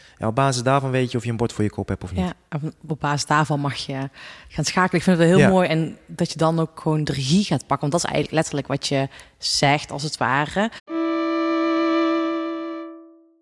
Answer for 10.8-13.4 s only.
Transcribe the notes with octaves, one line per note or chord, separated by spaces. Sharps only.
E4 D5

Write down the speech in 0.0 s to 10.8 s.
En op basis daarvan weet je of je een bord voor je kop hebt of niet. ja. Op basis daarvan mag je gaan schakelen. Ik vind het wel heel Ja. mooi en dat je dan ook gewoon de regie gaat pakken. Want dat is eigenlijk letterlijk wat je zegt, als het ware.